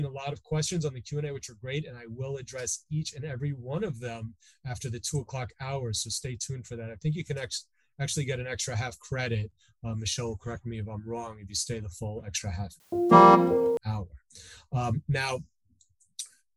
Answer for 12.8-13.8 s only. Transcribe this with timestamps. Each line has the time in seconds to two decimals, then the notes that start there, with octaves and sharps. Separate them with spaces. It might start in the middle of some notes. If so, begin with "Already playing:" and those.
12.92 F4
13.11 F3 G3 A#3
13.31 C4
13.51 A#4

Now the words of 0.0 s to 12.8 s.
a lot of questions on the Q and A, which are great, and I will address each and every one of them after the two o'clock hours. So stay tuned for that. I think you can ex- actually get an extra half credit. Uh, Michelle will correct me if I'm wrong if you stay the full extra half